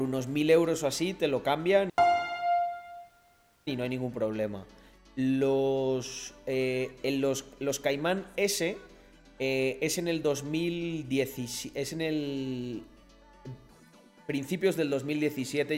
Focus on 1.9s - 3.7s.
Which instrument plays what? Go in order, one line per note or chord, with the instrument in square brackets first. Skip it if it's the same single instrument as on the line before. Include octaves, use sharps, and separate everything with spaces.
[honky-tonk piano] F5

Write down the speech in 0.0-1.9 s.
unos 1000 euros o así te lo cambian